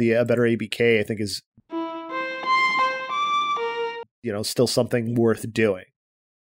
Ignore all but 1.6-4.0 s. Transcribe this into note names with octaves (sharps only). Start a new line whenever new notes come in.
E4
C5
C6
C5
D6
A#4